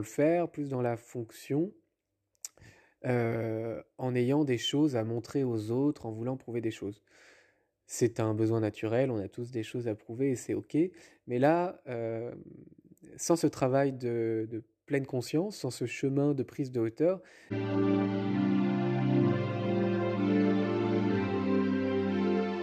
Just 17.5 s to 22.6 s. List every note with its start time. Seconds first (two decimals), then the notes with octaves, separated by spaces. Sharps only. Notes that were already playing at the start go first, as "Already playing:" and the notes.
Already playing: A2 G3 D4 G4
18.24 C3 G3 D4 F4
19.18 A2 G3 F4 C5
20.14 A2 G3 D4 F4 A4
21.08 G2 G3 C4 G4 C5
22.02 G3 F4 A4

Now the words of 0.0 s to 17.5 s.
le faire, plus dans la fonction, en ayant des choses à montrer aux autres, en voulant prouver des choses. C'est un besoin naturel, on a tous des choses à prouver et c'est ok. Mais là, sans ce travail de, pleine conscience, sans ce chemin de prise de hauteur,